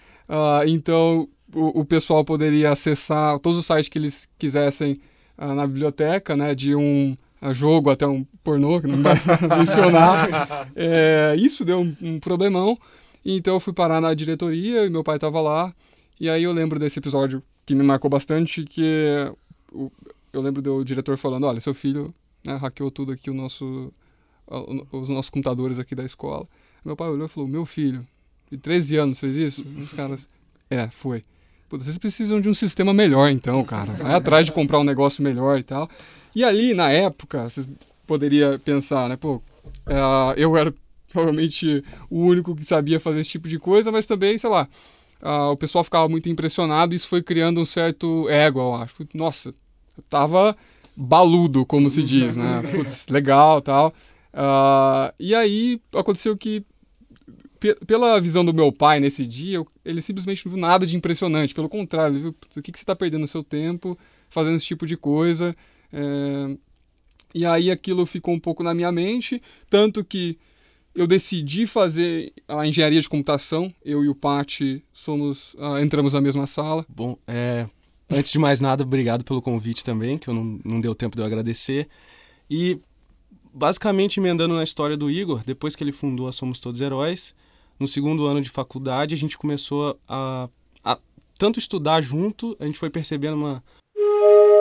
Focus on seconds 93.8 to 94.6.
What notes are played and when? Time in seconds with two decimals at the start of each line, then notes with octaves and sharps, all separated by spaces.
93.96 G#4
94.22 D#5